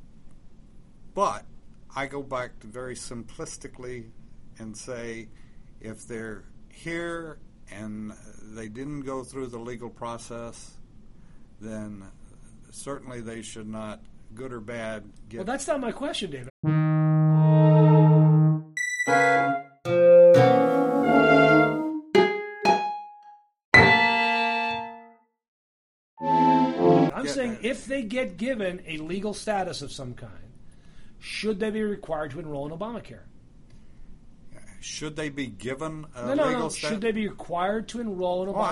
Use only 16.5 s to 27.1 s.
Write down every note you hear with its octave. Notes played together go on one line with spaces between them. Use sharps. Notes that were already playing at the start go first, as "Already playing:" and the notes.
D#3
D#4 A4
B6
C#3 A#4 B4 F5 G#5
F3
E3 A#3 B3 C#4
D#2 A3 F5
D#4
G#4
G#5
A#3 A5 B6
E2 C4 E4 C#5 A5
A1 F2 D#3 C#4 E4